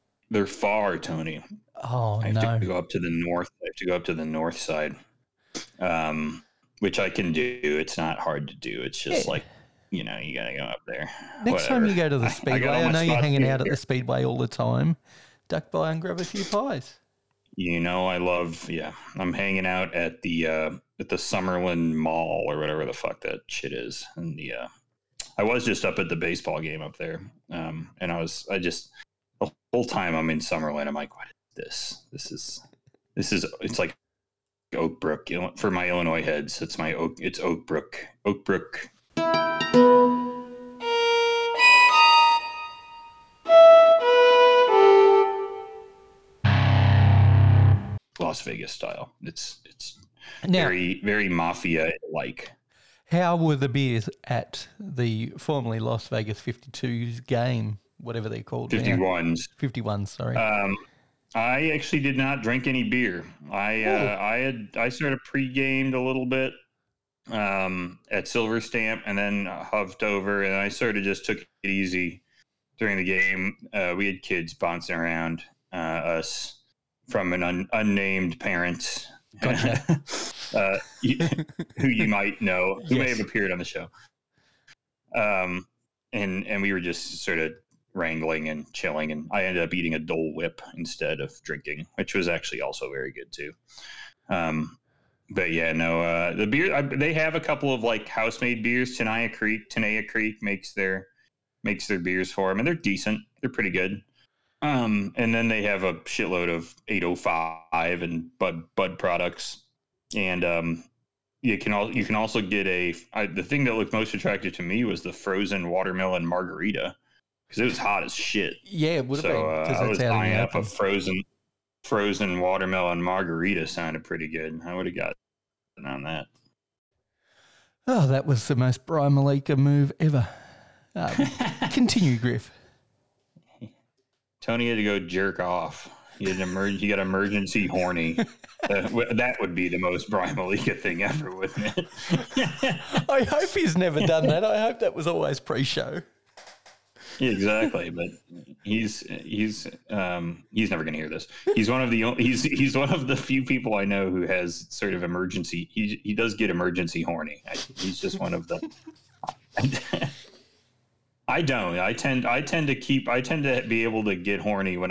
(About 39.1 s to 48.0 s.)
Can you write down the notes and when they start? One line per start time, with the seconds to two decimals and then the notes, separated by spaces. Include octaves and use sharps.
39.17 E4
39.34 G5
39.60 A#5
39.74 B3
40.84 A#4
41.57 B5 D#7
41.92 A#5 D#6
43.48 E5
44.02 B4
44.70 G4 A4
46.45 C2 G2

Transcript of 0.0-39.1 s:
They're far, Tony. Oh I have no! to go up to the north. I have to go up to the north side, um, which I can do. It's not hard to do. It's just Yeah. like you know, you gotta go up there. Next time you go to the I- I speedway, I, know you're hanging out at the speedway all the time. Duck by and grab a few pies. You know, I love. Yeah, I'm hanging out at the uh, at the Summerlin Mall or whatever the fuck that shit is. And the uh, I was just up at the baseball game up there, um, and I was I just the whole time I'm in Summerlin. I'm like, what is this? This is this is it's like Oak Brook for my Illinois heads. It's my Oak. It's Oak Brook. Oak Brook,